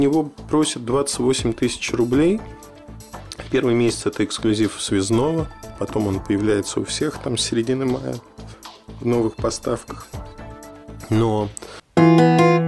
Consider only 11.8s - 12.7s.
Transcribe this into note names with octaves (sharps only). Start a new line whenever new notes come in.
E3 F4
B3
F4